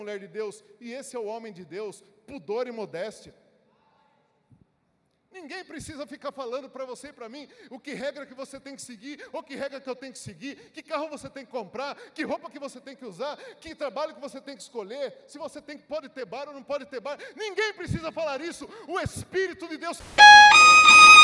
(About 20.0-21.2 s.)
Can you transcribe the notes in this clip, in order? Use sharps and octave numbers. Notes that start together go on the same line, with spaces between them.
G#5
D#6
D#6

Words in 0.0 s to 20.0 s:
mulher de Deus, e esse é o homem de Deus, pudor e modéstia. Ninguém precisa ficar falando para você e para mim o que regra que você tem que seguir, ou que regra que eu tenho que seguir, que carro você tem que comprar, que roupa que você tem que usar, que trabalho que você tem que escolher, se você tem pode ter bar ou não pode ter bar. Ninguém precisa falar isso. O Espírito de Deus